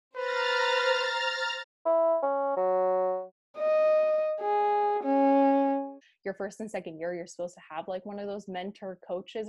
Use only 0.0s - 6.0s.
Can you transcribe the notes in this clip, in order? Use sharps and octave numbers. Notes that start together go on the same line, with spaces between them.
B4 C5 A#5 F6 A6
E4
C#4
F#3
D#5
G#4
C#4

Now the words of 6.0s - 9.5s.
your first and second year, you're supposed to have like one of those mentor coaches